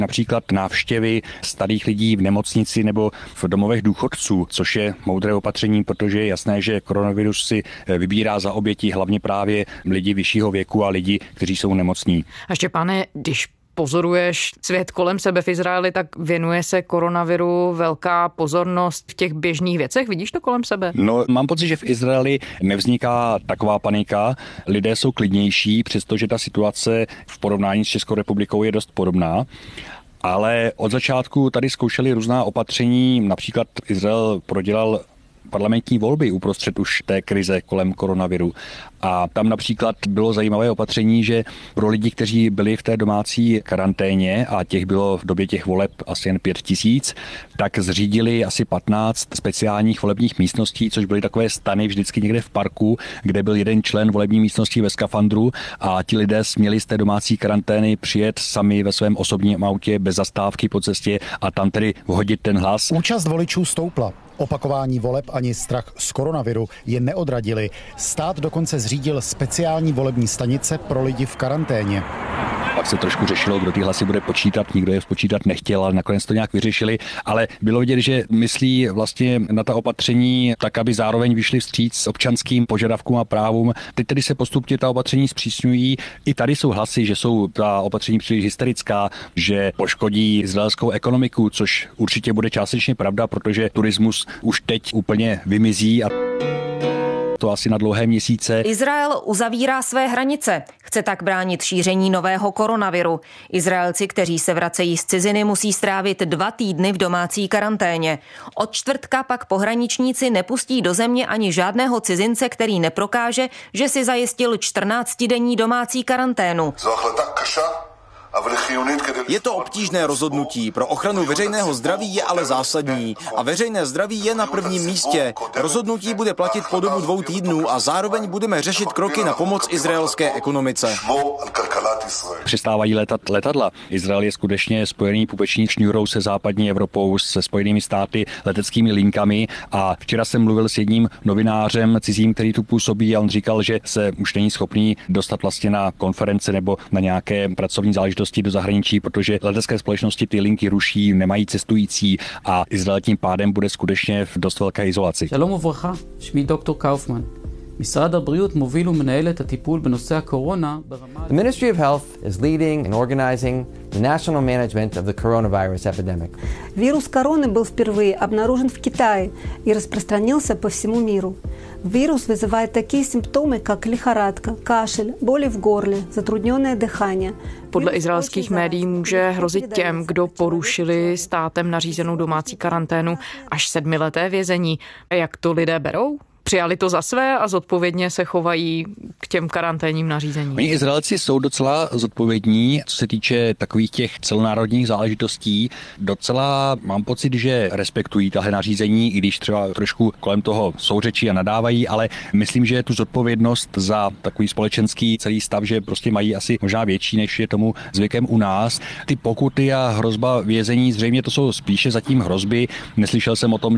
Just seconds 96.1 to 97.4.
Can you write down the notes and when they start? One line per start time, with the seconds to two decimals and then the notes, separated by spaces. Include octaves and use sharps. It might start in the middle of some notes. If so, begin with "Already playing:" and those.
Already playing: F#3 B3 D4 A4
96.40 D3 A#4
96.81 F#3 B3 D#4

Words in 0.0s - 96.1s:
například návštěvy starých lidí v nemocnici nebo v domovech důchodců, což je moudré opatření, protože je jasné, že koronavirus si eh, vybírá za oběti hlavně právě lidi vyššího věku a lidi, kteří jsou nemocní. A Štěpáne, když pozoruješ svět kolem sebe v Izraeli, tak věnuje se koronaviru velká pozornost v těch běžných věcech? Vidíš to kolem sebe? No, mám pocit, že v Izraeli nevzniká taková panika. Lidé jsou klidnější, přestože ta situace v porovnání s Českou republikou je dost podobná. Ale od začátku tady zkoušeli různá opatření, například Izrael prodělal parlamentní volby uprostřed už té krize kolem koronaviru. A tam například bylo zajímavé opatření, že pro lidi, kteří byli v té domácí karanténě a těch bylo v době těch voleb asi jen pět tisíc, tak zřídili asi 15 speciálních volebních místností, což byly takové stany vždycky někde v parku, kde byl jeden člen volební místnosti ve skafandru a ti lidé směli z té domácí karantény přijet sami ve svém osobním autě bez zastávky po cestě a tam tedy vhodit ten hlas. Účast voličů stoupla. Opakování voleb ani strach z koronaviru je neodradili. Stát dokonce zřídil speciální volební stanice pro lidi v karanténě. Se trošku řešilo, kdo ty hlasy bude počítat, nikdo je spočítat nechtěl, ale nakonec to nějak vyřešili. Ale bylo vidět, že myslí vlastně na ta opatření tak, aby zároveň vyšli vstříc občanským požadavkům a právům. Teď tedy se postupně ta opatření zpřísňují. I tady jsou hlasy, že jsou ta opatření příliš hysterická, že poškodí izraelskou ekonomiku, což určitě bude částečně pravda, protože turismus už teď úplně vymizí a